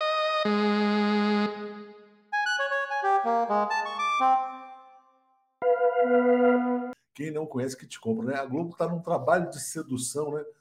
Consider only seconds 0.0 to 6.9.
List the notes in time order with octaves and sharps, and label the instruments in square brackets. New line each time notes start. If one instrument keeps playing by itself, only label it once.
[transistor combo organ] D#5
G#3
[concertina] G#5
F#6
C#5
C#5
G#5
G4
A#3
G#3
A5
C#6
D6
C4
[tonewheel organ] B4 F5
[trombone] B3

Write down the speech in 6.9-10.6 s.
Quem não conhece que te compra, né? A Globo está num trabalho de sedução, né?